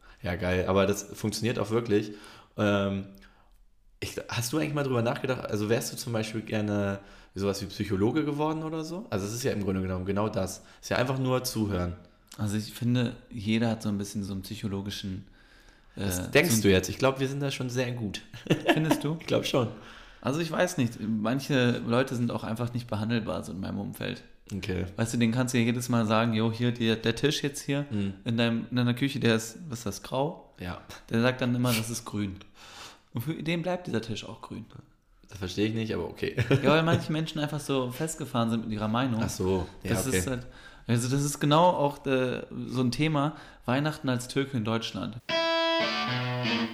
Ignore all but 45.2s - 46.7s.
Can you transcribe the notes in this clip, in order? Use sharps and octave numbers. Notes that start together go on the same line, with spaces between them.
E4
A3 D5
B2
A2 A#3